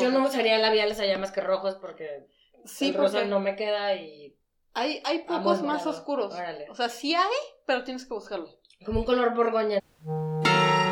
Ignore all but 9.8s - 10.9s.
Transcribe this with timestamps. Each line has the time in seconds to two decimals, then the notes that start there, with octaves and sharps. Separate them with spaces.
10.01 D#3
10.45 F#3 A4 F5 A#5